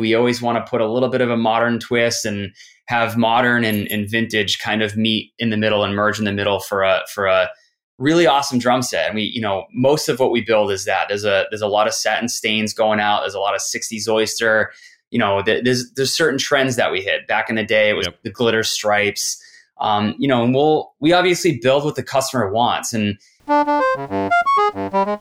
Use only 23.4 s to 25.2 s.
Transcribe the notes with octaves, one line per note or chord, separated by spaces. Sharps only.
D4
D4
C5
C#3
G2
F5
C#6
G#4
G2
G3
G#3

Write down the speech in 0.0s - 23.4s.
We always want to put a little bit of a modern twist and have modern and, and vintage kind of meet in the middle and merge in the middle for a for a really awesome drum set. And we you know most of what we build is that. There's a there's a lot of satin stains going out. There's a lot of 60s oyster you know there's there's certain trends that we hit back in the day it was yep. the glitter stripes um, you know and we'll we obviously build what the customer wants and